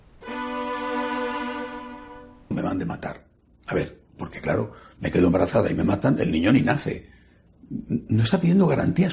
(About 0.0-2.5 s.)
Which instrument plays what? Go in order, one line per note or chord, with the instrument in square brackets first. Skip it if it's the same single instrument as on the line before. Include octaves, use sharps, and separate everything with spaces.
[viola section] B3 D4 B4